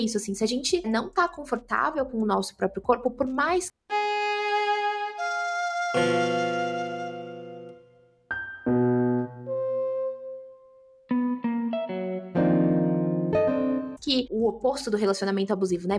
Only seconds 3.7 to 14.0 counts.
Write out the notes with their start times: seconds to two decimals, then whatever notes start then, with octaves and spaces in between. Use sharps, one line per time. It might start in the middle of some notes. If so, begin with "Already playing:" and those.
3.91 G#4
5.18 F5
5.95 B2 F3
8.31 G6
8.66 B2
9.48 C5
11.11 B3
11.44 A#3
11.73 E5
11.89 F#3
12.35 D#3 F3 A#3 C4 D4 D#4
13.33 A4 D#5
13.47 C4 D4